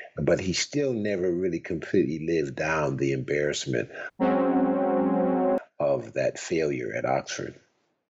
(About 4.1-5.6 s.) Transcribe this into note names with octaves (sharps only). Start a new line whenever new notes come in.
F#3 G#3 C4 C#4 F#4